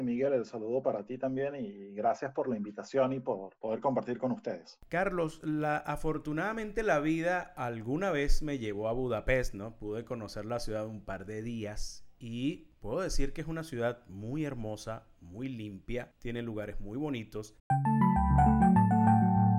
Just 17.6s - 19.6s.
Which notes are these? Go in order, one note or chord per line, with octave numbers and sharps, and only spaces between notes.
C#3 G5
A3 A5
F#3 B5
C#2 G5
C#3
F#5
A3
F#3 G5
A2 A5
A3 F#5
A2 G5
F#3
A2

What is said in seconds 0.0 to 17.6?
Miguel, el saludo para ti también y gracias por la invitación y por poder compartir con ustedes. Carlos, la, afortunadamente la vida alguna vez me llevó a Budapest, ¿no? Pude conocer la ciudad un par de días y puedo decir que es una ciudad muy hermosa, muy limpia, tiene lugares muy bonitos,